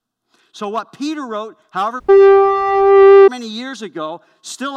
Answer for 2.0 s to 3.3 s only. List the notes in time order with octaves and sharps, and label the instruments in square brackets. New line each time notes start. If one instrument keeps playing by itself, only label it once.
[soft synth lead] G4